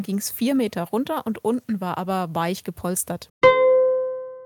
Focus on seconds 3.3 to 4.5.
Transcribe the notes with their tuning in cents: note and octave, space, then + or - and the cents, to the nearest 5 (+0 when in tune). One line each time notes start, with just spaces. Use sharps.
C5 -25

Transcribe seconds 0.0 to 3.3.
ging es vier Meter runter und unten war aber weich gepolstert